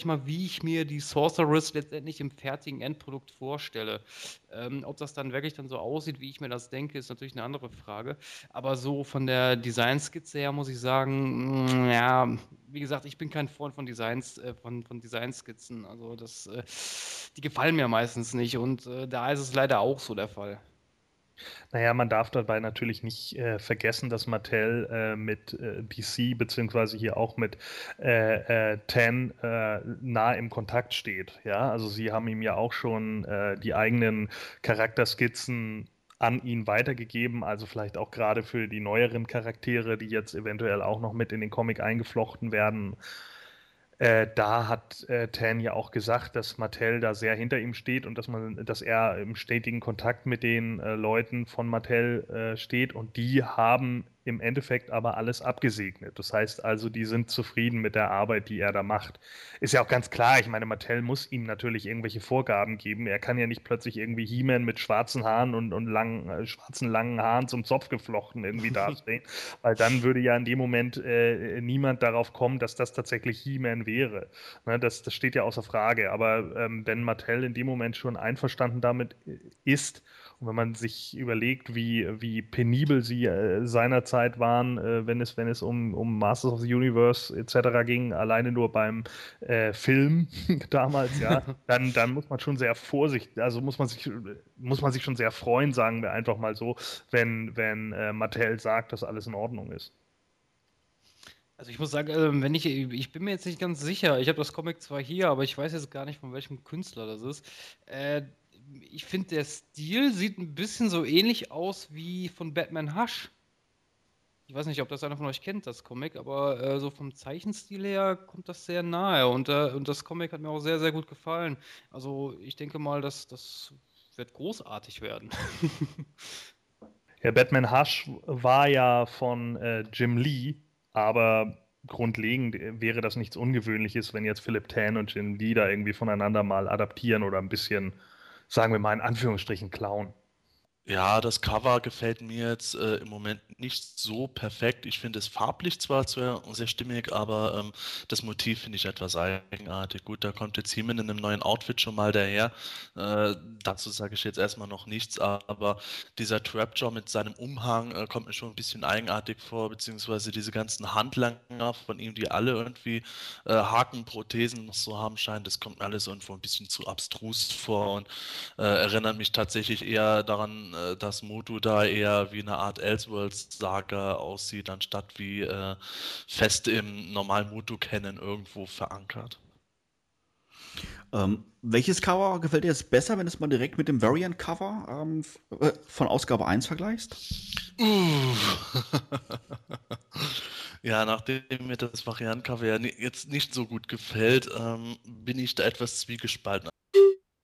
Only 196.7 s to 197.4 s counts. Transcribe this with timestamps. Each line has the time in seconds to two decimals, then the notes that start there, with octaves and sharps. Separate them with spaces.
196.94 G4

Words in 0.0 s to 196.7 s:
mal, wie ich mir die Sorceress letztendlich im fertigen Endprodukt vorstelle. Ähm, ob das dann wirklich dann so aussieht, wie ich mir das denke, ist natürlich eine andere Frage. Aber so von der Designskizze her muss ich sagen, mh, mm, ja, wie gesagt, ich bin kein Freund von Designs, äh, von, von Designskizzen. Also das, äh, die gefallen mir meistens nicht und äh, da ist es leider auch so der Fall. Naja, man darf dabei natürlich nicht äh, vergessen, dass Mattel äh, mit äh, DC beziehungsweise hier auch mit äh, äh, Ten äh, nah im Kontakt steht. Ja, also sie haben ihm ja auch schon die eigenen Charakterskizzen an ihn weitergegeben, also vielleicht auch gerade für die neueren Charaktere, die jetzt eventuell auch noch mit in den Comic eingeflochten werden. Äh, da hat äh, Tan ja auch gesagt, dass Mattel da sehr hinter ihm steht und dass man, dass er im stetigen Kontakt mit den äh, Leuten von Mattel äh, steht und die haben im Endeffekt aber alles abgesegnet. Das heißt also, die sind zufrieden mit der Arbeit, die er da macht. Ist ja auch ganz klar, ich meine, Mattel muss ihm natürlich irgendwelche Vorgaben geben. Er kann ja nicht plötzlich irgendwie He-Man mit schwarzen Haaren und, und langen, äh, schwarzen langen Haaren zum Zopf geflochten irgendwie dastehen, weil dann würde ja in dem Moment äh, niemand darauf kommen, dass das tatsächlich He-Man wäre. Ne, das, das steht ja außer Frage. Aber ähm, wenn Mattel in dem Moment schon einverstanden damit äh, ist, wenn man sich überlegt, wie, wie penibel sie äh, seinerzeit waren, äh, wenn es, wenn es um, um Masters of the Universe etc. ging, alleine nur beim äh, Film damals, ja, dann, dann muss man schon sehr vorsichtig, also muss man sich, muss man sich schon sehr freuen, sagen wir einfach mal so, wenn, wenn äh, Mattel sagt, dass alles in Ordnung ist. Also ich muss sagen, ähm, wenn ich, ich bin mir jetzt nicht ganz sicher. Ich habe das Comic zwar hier, aber ich weiß jetzt gar nicht, von welchem Künstler das ist. Äh, ich finde, der Stil sieht ein bisschen so ähnlich aus wie von Batman Hush. Ich weiß nicht, ob das einer von euch kennt, das Comic, aber äh, so vom Zeichenstil her kommt das sehr nahe und, äh, und das Comic hat mir auch sehr, sehr gut gefallen. Also ich denke mal, dass das wird großartig werden. ja, Batman Hush war ja von äh, Jim Lee, aber grundlegend wäre das nichts Ungewöhnliches, wenn jetzt Philip Tan und Jin Lee da irgendwie voneinander mal adaptieren oder ein bisschen, sagen wir mal in Anführungsstrichen, klauen. Ja, das Cover gefällt mir jetzt äh, im Moment nicht so perfekt. Ich finde es farblich zwar sehr, sehr stimmig, aber ähm, das Motiv finde ich etwas eigenartig. Gut, da kommt jetzt Heeman in einem neuen Outfit schon mal daher. Äh, dazu sage ich jetzt erstmal noch nichts, aber dieser Trapjaw mit seinem Umhang äh, kommt mir schon ein bisschen eigenartig vor, beziehungsweise diese ganzen Handlanger von ihm, die alle irgendwie äh, Hakenprothesen noch so haben scheinen, das kommt mir alles irgendwo ein bisschen zu abstrus vor und äh, erinnert mich tatsächlich eher daran, äh, dass Motu da eher wie eine Art Elseworlds-Saga aussieht, anstatt wie äh, fest im normalen Motu-Kennen irgendwo verankert. Ähm, welches Cover gefällt dir jetzt besser, wenn du es mal direkt mit dem Variant-Cover ähm, äh, von Ausgabe 1 vergleichst? Uh. Ja, nachdem mir das Variantencover ja jetzt nicht so gut gefällt, ähm, bin ich da etwas zwiegespalten.